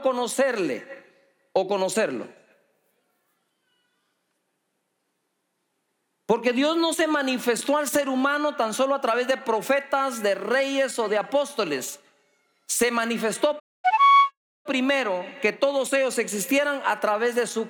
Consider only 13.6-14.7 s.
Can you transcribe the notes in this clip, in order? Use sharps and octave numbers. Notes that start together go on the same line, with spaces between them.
F#5
A5
C#6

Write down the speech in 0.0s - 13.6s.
conocerle o conocerlo. Porque Dios no se manifestó al ser humano tan solo a través de profetas, de reyes o de apóstoles. Se manifestó